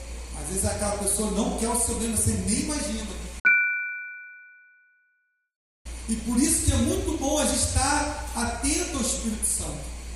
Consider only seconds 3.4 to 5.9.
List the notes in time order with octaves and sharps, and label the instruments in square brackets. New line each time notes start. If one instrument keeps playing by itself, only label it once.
[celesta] F#6 D7